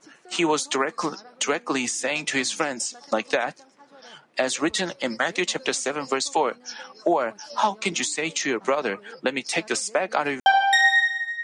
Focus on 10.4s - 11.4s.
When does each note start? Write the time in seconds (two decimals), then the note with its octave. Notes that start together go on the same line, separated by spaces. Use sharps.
10.46 G5
10.73 A#6